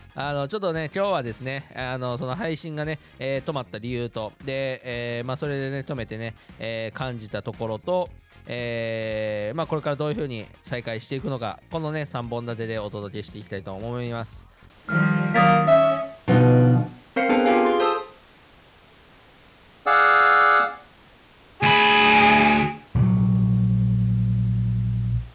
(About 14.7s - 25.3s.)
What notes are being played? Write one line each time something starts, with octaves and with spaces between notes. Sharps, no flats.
D#3 F3 G3 F6
D#3 F#3 A#3 D#6 A6 B6
C#4 E5
B2 D3 F3 B3 D#4
C4 A#4 C5 F5 C7 C#7
B3 C4 D4 G#4 A4 B4
F4 G4 G#4 F5 G#5
G#4 C6
A4 C5 A5 D#6 E6
G#4 D5 F5 F#5 E6
D2 G#4 B5
A#1 C3 F3 F#3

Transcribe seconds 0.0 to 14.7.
あの、ちょっとね、今日はですね、あの、その配信がね、えー止まった理由と、で、えーまあ、それでね、止めてね、えー感じたところと、えーまあ、これからどういう風に再開していくのか、このね、3本立てでお届けしていきたいと思います。